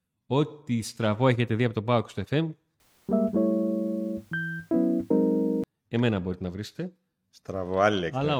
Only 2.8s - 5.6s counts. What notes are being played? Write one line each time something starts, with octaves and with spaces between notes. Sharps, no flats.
G3 G#3 A#3 E5
G3 A3 E4 C#5
E3 G6
F#3 B3 C#4 E4
F#3 G#3 C4 D#4 A#4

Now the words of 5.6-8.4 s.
εμένα μπορείτε να βρίσετε. Στραβό, άλλη λέξη Αλλά να όχι.